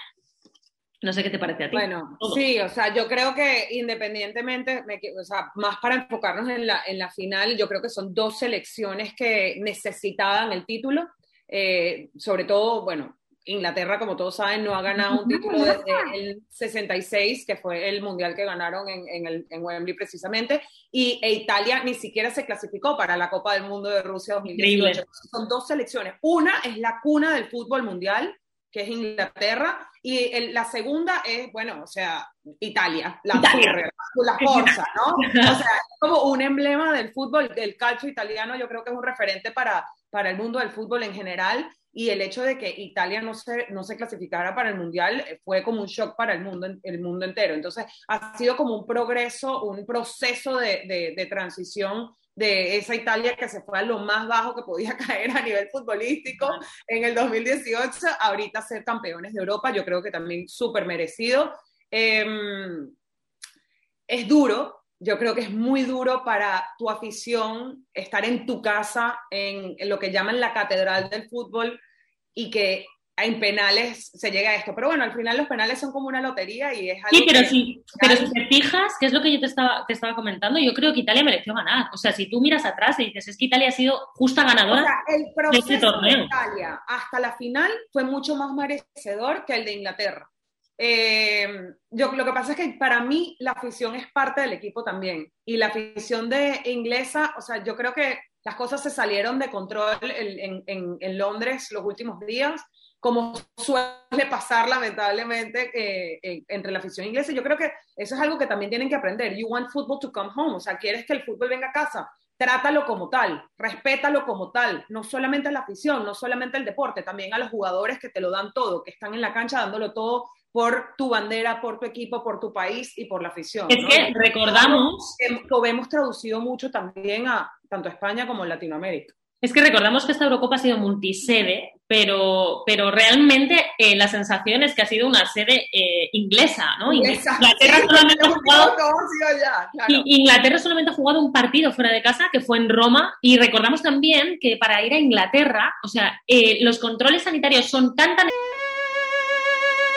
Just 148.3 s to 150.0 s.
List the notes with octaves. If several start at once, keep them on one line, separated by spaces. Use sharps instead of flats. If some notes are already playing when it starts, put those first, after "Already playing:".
Already playing: B4
C#5